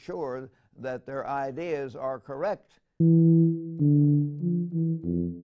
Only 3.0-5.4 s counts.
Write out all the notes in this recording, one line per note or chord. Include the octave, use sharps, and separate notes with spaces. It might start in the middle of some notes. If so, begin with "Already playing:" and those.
Already playing: E3
D3
F3
E3
F2